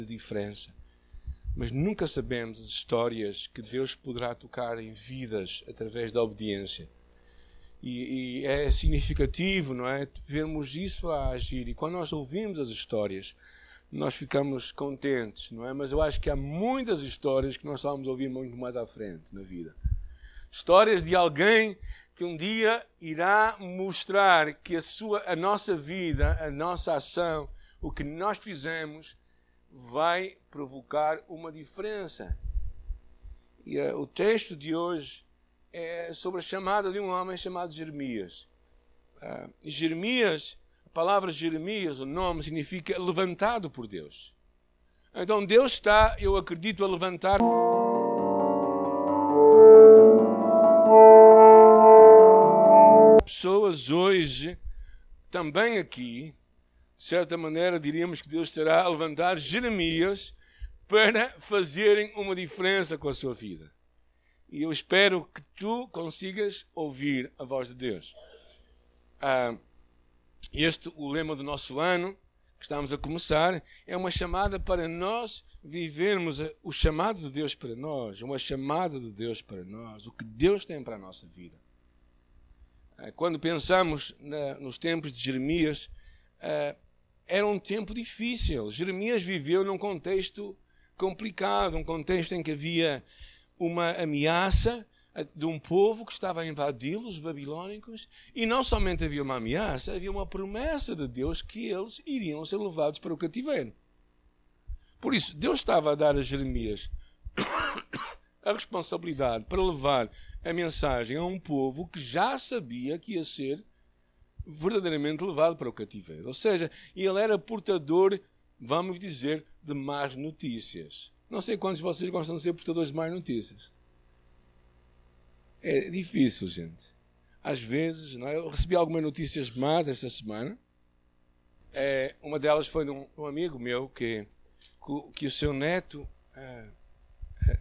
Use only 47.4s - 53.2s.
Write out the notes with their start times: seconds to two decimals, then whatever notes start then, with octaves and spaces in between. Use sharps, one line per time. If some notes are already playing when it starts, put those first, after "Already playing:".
Already playing: F3 A#3
47.51 F4
47.72 G3
47.95 C#3
48.18 G2
48.39 C#4
48.63 G3
48.85 G3
49.07 G2
49.29 D3
49.52 A2
49.74 C#4
49.97 A#2
50.18 G3
50.41 E4
50.64 C#4
50.85 A3
51.08 F4
51.31 A4
51.52 F4
51.75 A3
51.97 G2
52.19 G2
52.42 E3
52.65 D4
52.87 A2